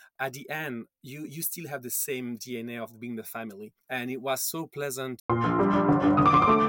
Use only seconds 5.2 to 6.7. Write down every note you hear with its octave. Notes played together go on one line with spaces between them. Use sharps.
A#2 C6
A#1
G3
D4
G1
G2
D3 D#6
D6
G1 C6
D6
A3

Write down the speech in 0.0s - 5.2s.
at the end you you still have the same dna of being the family. And it was so pleasant